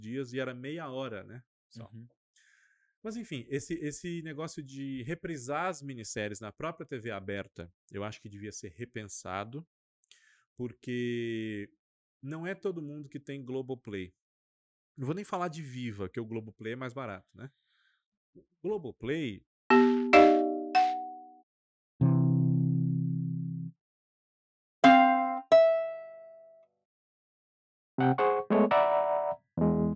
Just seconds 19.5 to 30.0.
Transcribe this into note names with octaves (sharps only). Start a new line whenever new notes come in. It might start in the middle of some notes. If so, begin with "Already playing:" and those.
B3 G4
D#4 G4 D5 D#5 F5
F#5
C3 E3
C4 F5
E5
C3 F#5 G5
G#4 C5 F#5 C#6
G#3 A3 B3 C#5
D5 E5 F#5 A#5 B5
E2 G#3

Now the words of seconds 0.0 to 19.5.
dias e era meia hora, né? Só. Uhum. Mas enfim, esse, esse negócio de reprisar as minisséries na própria TV aberta, eu acho que devia ser repensado, porque não é todo mundo que tem Globoplay. Não vou nem falar de Viva, que o Globoplay é mais barato, né? Globoplay